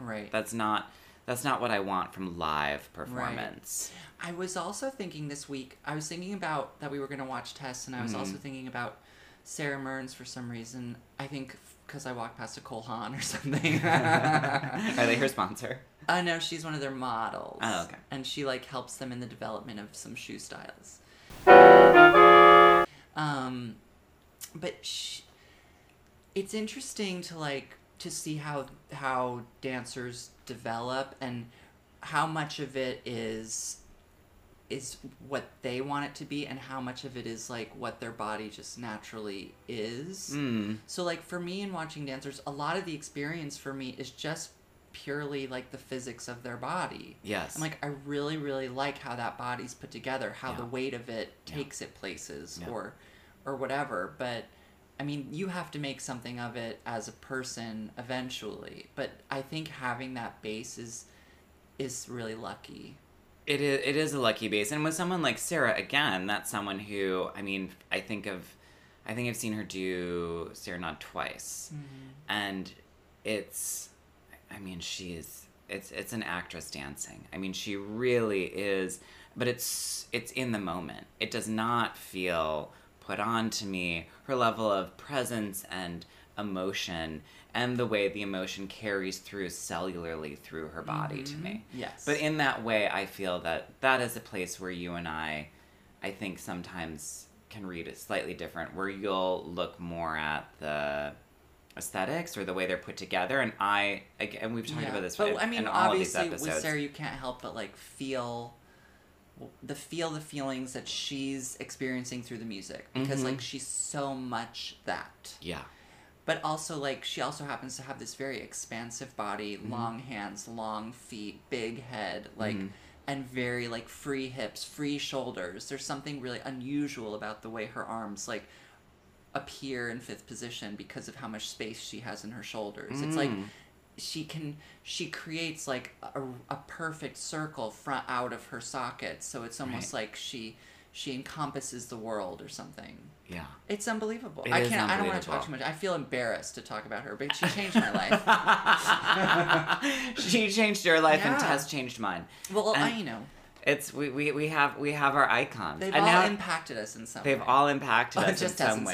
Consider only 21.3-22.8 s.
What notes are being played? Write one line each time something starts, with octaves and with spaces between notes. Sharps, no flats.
E3 G3 B3 C#4 F4 F#4
D#3 F4
F3 G#4 D5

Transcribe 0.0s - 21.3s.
Right. That's not that's not what I want from live performance. I was also thinking this week. I was thinking about that we were going to watch Tess, and I was also Mhm. thinking about Sara Mearns for some reason. I think because I walked past a Cole Haan or something. Are they her sponsor? Uh, no, she's one of their models. Oh, okay. And she like helps them in the development of some shoe styles.